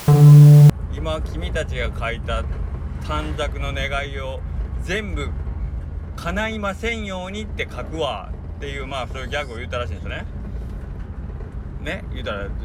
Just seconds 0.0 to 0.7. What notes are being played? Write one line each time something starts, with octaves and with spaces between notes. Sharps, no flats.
D3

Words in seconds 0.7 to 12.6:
今君たちが書いた短冊の願いを全部叶いませんようにって書くわっていうまあそういうギャグを言ったらしいんですよね。ね言うたら